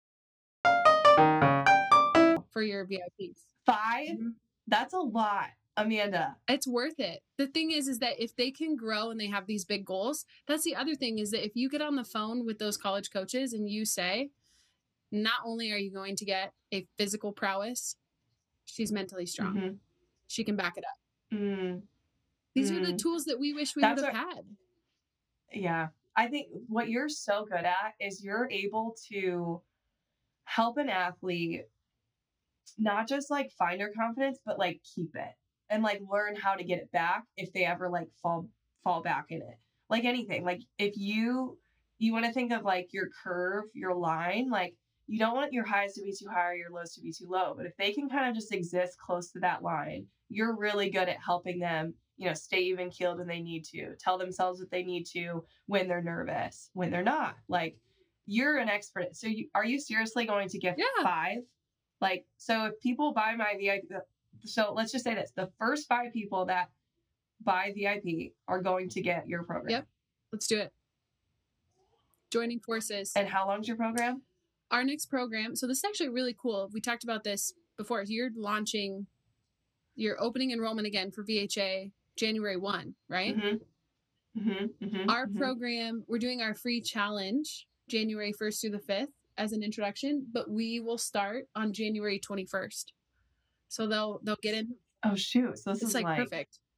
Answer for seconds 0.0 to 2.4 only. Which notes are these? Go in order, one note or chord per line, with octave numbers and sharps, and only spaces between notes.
F5
D#5
D5
D#3
C#3
G5
D6
E4